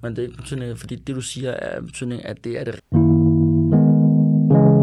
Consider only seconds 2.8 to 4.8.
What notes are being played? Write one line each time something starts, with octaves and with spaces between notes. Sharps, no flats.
F#2 D#3 A#3 E4
D#3 G#3 B3
C#3 E3 G#3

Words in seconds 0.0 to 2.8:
Men det er ikke betydning, fordi det, du siger, er betydning, at det er det